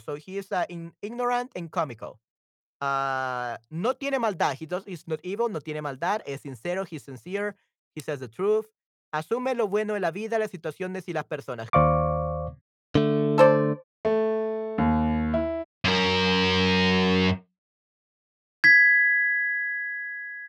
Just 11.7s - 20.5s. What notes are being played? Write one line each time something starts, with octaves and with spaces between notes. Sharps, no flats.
D#2 C5 D5 F5 C#6 D6
D3 A3
A4 C5 D5
A3
D#2
E4
F#2 A#4
G#6 B6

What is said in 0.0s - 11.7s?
So he is uh, in, ignorant and comical. Uh, no tiene maldad. He does, he's not evil, no tiene maldad. Es sincero, he's sincere. He says the truth. Asume lo bueno de la vida, las situaciones y las personas.